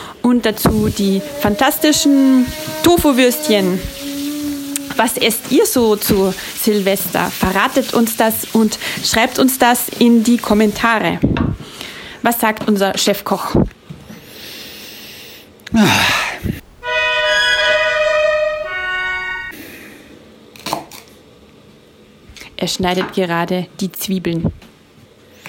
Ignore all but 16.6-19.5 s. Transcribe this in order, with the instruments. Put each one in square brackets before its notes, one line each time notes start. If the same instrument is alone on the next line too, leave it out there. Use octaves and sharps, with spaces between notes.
[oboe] B4 [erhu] D#5
[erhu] G#6
D#5
[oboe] F#4 [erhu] A#5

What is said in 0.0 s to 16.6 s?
und dazu die fantastischen Tofu-Würstchen. Was esst ihr so zu Silvester? Verratet uns das und schreibt uns das in die Kommentare. Was sagt unser Chefkoch?